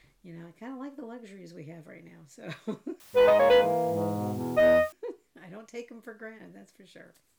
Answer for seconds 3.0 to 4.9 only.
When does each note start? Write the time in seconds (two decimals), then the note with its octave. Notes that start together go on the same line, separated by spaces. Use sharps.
3.15 G#2 B4
3.28 D#5
3.38 A#3 C#5
3.50 B4
3.63 E3
3.86 G#2
4.10 B2
4.34 E2
4.57 E2 D#5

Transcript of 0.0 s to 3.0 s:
You know, I kind of like the luxuries we have right now, so